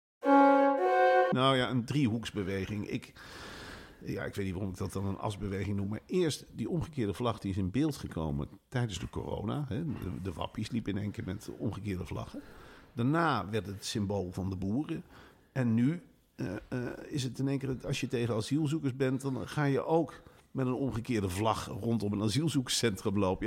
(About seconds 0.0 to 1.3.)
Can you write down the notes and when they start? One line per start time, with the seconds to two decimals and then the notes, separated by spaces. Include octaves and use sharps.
0.24 C#4 C5
0.79 F#4 C5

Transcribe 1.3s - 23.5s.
draai- Nou ja, een driehoeksbeweging. Ik, ja, ik weet niet waarom ik dat dan een asbeweging noem. Maar eerst die omgekeerde vlag die is in beeld gekomen tijdens de corona. Hè. De, de wappies liepen in één keer met omgekeerde vlaggen. Daarna werd het symbool van de boeren. En nu eh, eh, is het in één keer, als je tegen asielzoekers bent, dan ga je ook met een omgekeerde vlag rondom een asielzoekerscentrum lopen.